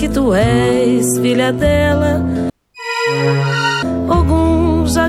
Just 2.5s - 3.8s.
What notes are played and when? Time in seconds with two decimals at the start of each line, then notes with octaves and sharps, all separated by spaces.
2.74 A#4 B5 D#7
3.05 C#3
3.38 A#5 F6 F#6